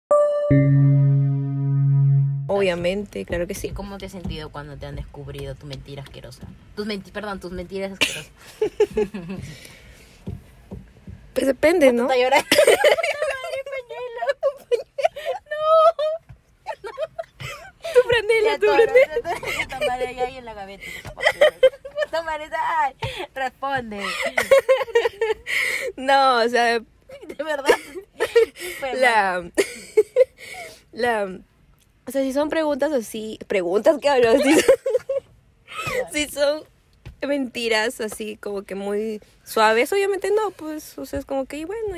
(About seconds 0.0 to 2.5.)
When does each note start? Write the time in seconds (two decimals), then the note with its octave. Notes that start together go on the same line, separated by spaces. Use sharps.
0.11 D5
0.51 C#3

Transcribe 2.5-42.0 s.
obviamente, claro que ¿Y sí. cómo te has sentido cuando te han descubrido tu mentira asquerosa? Tus menti perdón, tus mentiras asquerosas. Pues depende, ¿no? Está llorando. Tú prendela, tú prendela. Ya ahí en la gaveta. Madre, ay, responde. No, o sea, De verdad. La, la, o sea, si son preguntas así, preguntas que hablo, si son, si son mentiras así como que muy suaves, obviamente no, pues, o sea, es como que, bueno,